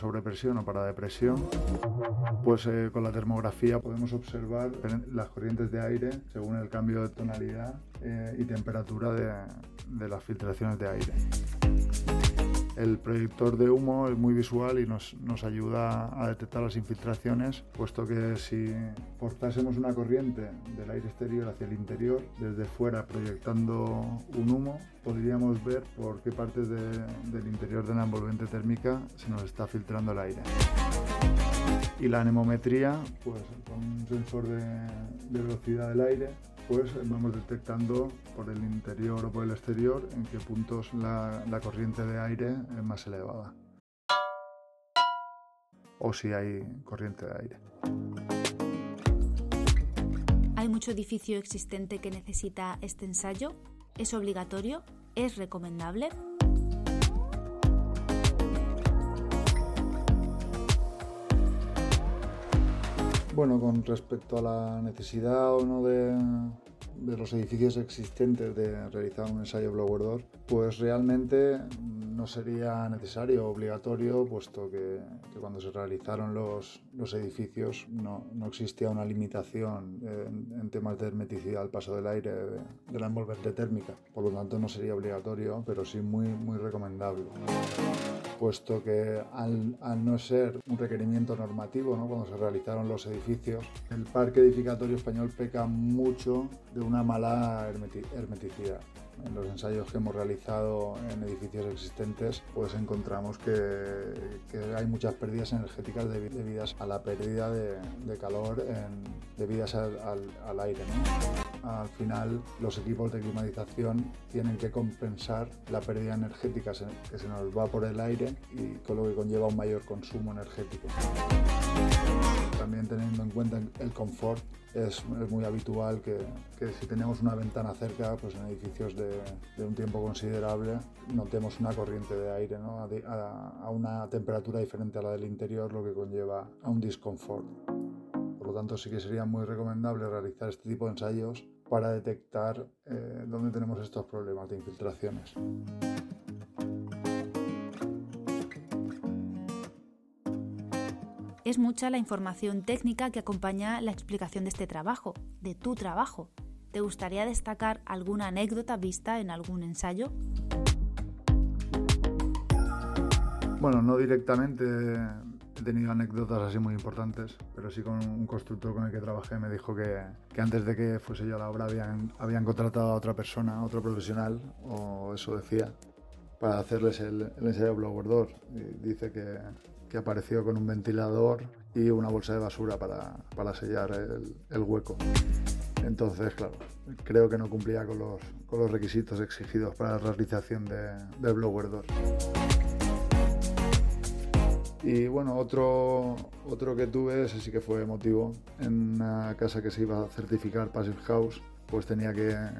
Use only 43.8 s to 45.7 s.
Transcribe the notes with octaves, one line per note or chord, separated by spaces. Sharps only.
D5 F#5 B5 D6 F6
F5 B5 F6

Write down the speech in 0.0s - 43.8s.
sobrepresión o para depresión, pues eh, con la termografía podemos observar las corrientes de aire según el cambio de tonalidad eh, y temperatura de las filtraciones de aire. El proyector de humo es muy visual y nos, ayuda a detectar las infiltraciones, puesto que si forzásemos una corriente del aire exterior hacia el interior, desde fuera proyectando un humo, podríamos ver por qué partes del interior de la envolvente térmica se nos está filtrando el aire. Y la anemometría, pues con un sensor de velocidad del aire, pues vamos detectando por el interior o por el exterior en qué puntos la, corriente de aire es más elevada